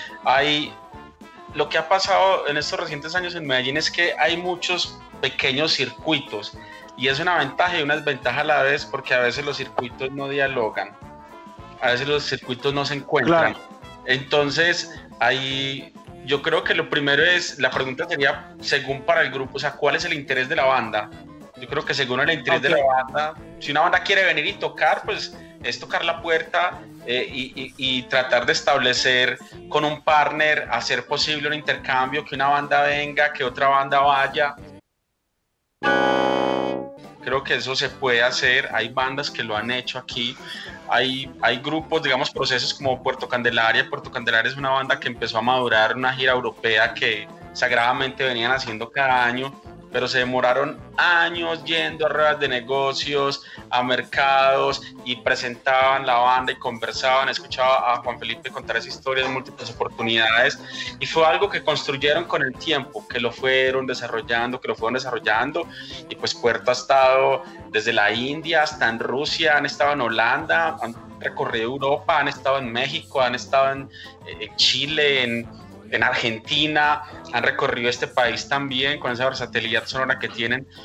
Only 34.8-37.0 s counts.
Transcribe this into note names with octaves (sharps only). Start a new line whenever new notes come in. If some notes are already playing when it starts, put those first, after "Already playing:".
C2 C#4 G#5 D6 F#6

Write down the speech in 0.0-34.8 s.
Hay lo que ha pasado en estos recientes años en Medellín es que hay muchos pequeños circuitos y es una ventaja y una desventaja a la vez porque a veces los circuitos no dialogan, a veces los circuitos no se encuentran. Claro. Entonces, ahí yo creo que lo primero es, la pregunta sería, según para el grupo, o sea, ¿cuál es el interés de la banda? Yo creo que según el interés okay. de la banda, si una banda quiere venir y tocar, pues es tocar la puerta eh, y, y, tratar de establecer con un partner, hacer posible un intercambio, que una banda venga, que otra banda vaya.